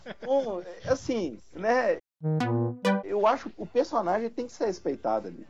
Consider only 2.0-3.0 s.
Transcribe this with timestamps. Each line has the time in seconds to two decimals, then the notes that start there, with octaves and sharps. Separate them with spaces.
2.23 D#3
2.40 A#2 B3
2.85 G3 B4 D5 G5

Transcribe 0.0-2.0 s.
Então, é assim, né?